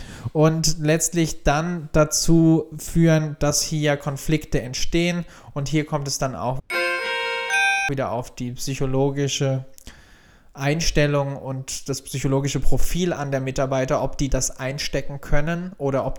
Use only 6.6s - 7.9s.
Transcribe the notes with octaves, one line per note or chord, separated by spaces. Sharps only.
F4 C5 C#7
A#4 C5
G5 G6 D#7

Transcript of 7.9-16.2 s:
wieder auf die psychologische Einstellung und das psychologische Profil an der Mitarbeiter, ob die das einstecken können oder ob